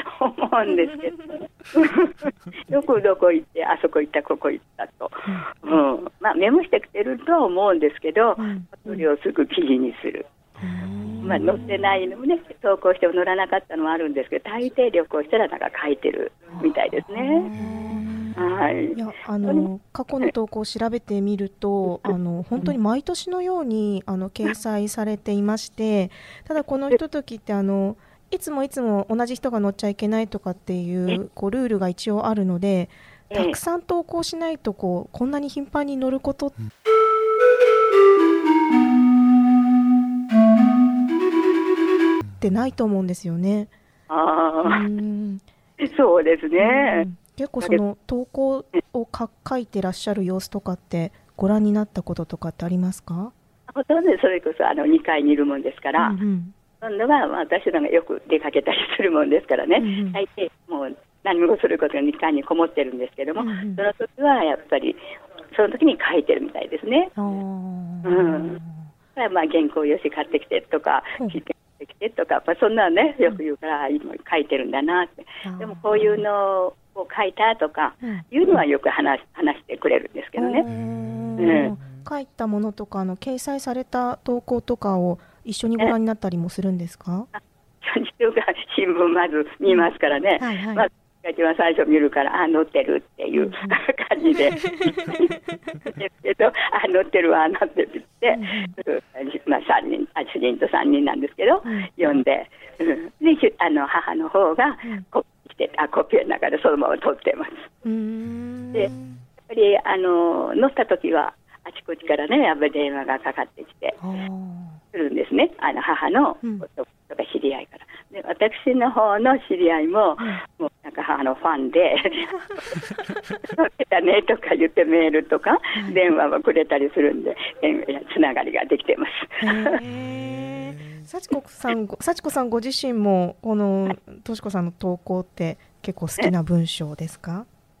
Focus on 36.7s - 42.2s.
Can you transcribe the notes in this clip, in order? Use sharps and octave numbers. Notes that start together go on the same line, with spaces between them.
A4
B4
B4
A4
G4
E4
D#4
B3
A3
B3
E4
F#4
E4
F#4
E4
F#4
E4
F#4
E4